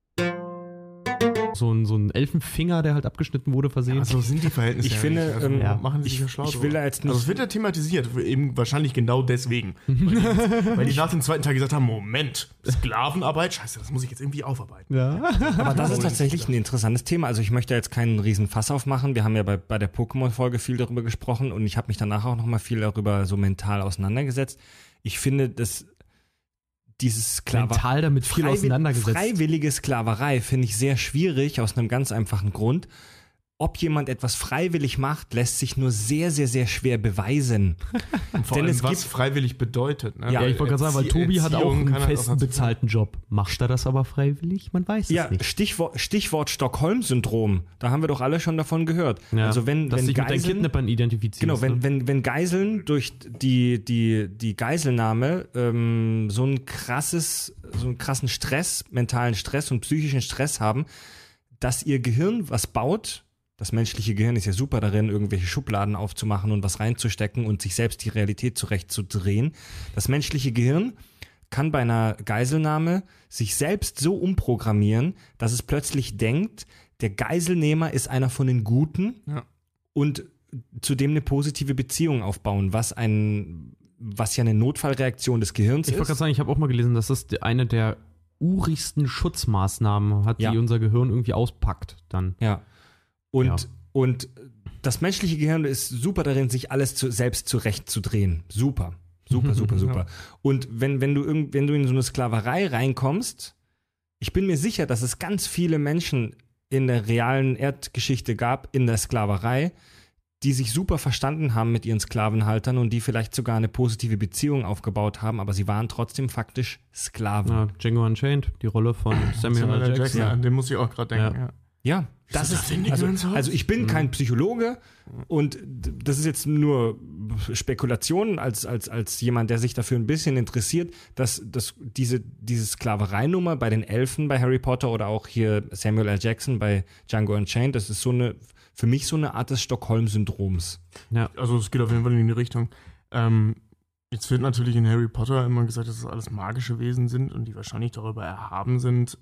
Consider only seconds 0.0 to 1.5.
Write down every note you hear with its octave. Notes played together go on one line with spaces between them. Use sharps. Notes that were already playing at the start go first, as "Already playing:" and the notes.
F3
B3
A#3
A3